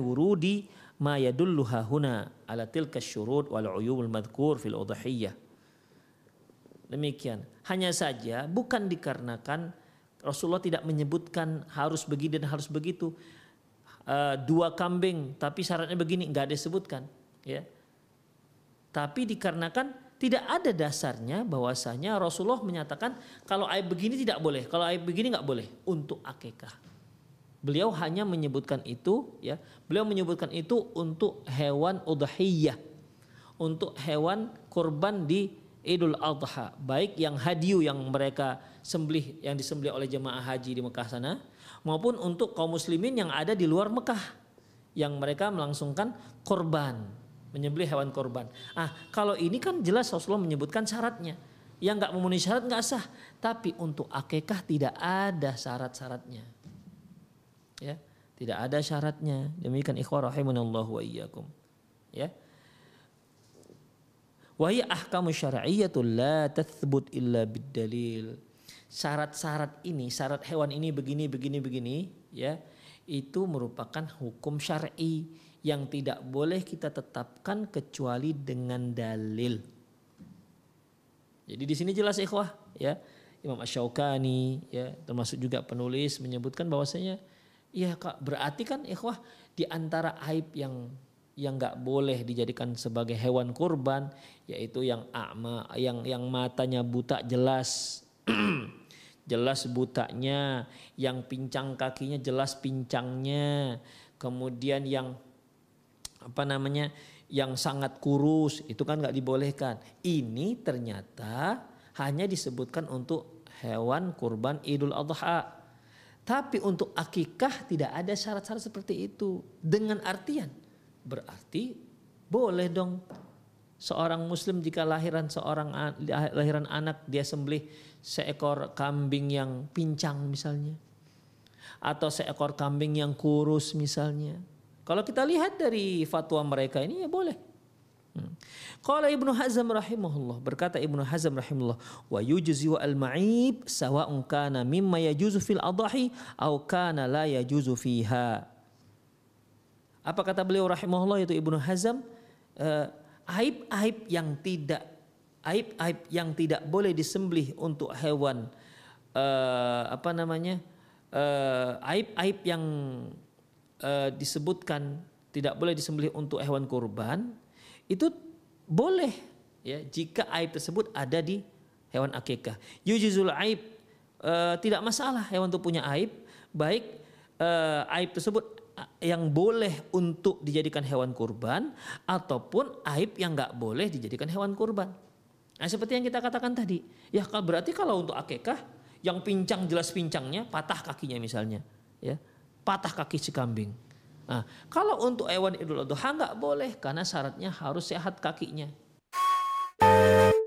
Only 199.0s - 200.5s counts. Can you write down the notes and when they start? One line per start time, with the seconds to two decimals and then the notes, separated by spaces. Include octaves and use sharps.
199.14 C#6
199.82 G2 A4 C5 D#5 A5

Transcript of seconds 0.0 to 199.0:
wurudi ma yadullu hahuna ala tilka syurut wal uyubul madhkur fil udhiyah. Demikian. Hanya saja bukan dikarenakan Rasulullah tidak menyebutkan harus begini dan harus begitu. Uh, dua kambing tapi syaratnya begini nggak disebutkan ya. Tapi dikarenakan tidak ada dasarnya bahwasanya Rasulullah menyatakan kalau aib begini tidak boleh kalau aib begini nggak boleh untuk akikah. Beliau hanya menyebutkan itu ya. Beliau menyebutkan itu untuk hewan udhiyah untuk hewan kurban di Idul Adha. Baik yang hadiu yang mereka sembelih yang disembelih oleh jemaah haji di Mekah sana maupun untuk kaum muslimin yang ada di luar Mekah yang mereka melangsungkan korban menyembelih hewan korban. Ah kalau ini kan jelas Rasulullah menyebutkan syaratnya. Yang nggak memenuhi syarat nggak sah. Tapi untuk akekah tidak ada syarat-syaratnya. Ya tidak ada syaratnya. Demikian ikhwah rahimanallahu wa iyyakum. Ya Wahya ahkamu syar'iyyatul la tathbut illa bid-dalil. Syarat-syarat ini, syarat hewan ini begini begini begini ya, itu merupakan hukum syar'i yang tidak boleh kita tetapkan kecuali dengan dalil. Jadi di sini jelas ikhwah ya. Imam Asy-Syaukani ya termasuk juga penulis menyebutkan bahwasanya ya Kak berarti kan ikhwah di antara aib yang yang nggak boleh dijadikan sebagai hewan kurban yaitu yang akma yang yang matanya buta jelas. Jelas butanya yang pincang kakinya jelas pincangnya. Kemudian yang apa namanya yang sangat kurus itu kan nggak dibolehkan. Ini ternyata hanya disebutkan untuk hewan kurban idul adha. Tapi untuk akikah tidak ada syarat-syarat seperti itu. Dengan artian berarti boleh dong seorang muslim jika lahiran seorang lahiran anak dia sembelih seekor kambing yang pincang misalnya atau seekor kambing yang kurus misalnya. Kalau kita lihat dari fatwa mereka ini ya boleh. Hmm. Qala Ibnu Hazm rahimahullah berkata Ibnu Hazm rahimahullah wa yujzi al ma'ib sawa'un kana mimma yajuzu fil adahi aw kana la yajuzu fiha. Apa kata beliau rahimahullah itu Ibnu Hazm? Uh, aib-aib yang tidak aib-aib yang tidak boleh disembelih untuk hewan uh, apa namanya uh, aib-aib yang disebutkan tidak boleh disembelih untuk hewan kurban itu boleh ya jika aib tersebut ada di hewan akikah. Yujizul aib uh, tidak masalah hewan itu punya aib baik uh, aib tersebut yang boleh untuk dijadikan hewan kurban ataupun aib yang nggak boleh dijadikan hewan kurban. Nah, seperti yang kita katakan tadi, ya berarti kalau untuk akekah yang pincang jelas pincangnya, patah kakinya misalnya, ya patah kaki si kambing. Nah, kalau untuk hewan idul adha nggak boleh karena syaratnya harus sehat kakinya.